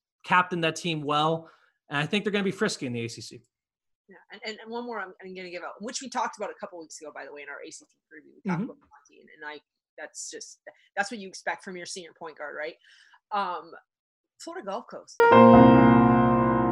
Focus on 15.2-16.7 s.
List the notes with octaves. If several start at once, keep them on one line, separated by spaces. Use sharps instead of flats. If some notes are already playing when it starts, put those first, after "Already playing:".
Already playing: A#4
A#2 C5
C2
A#2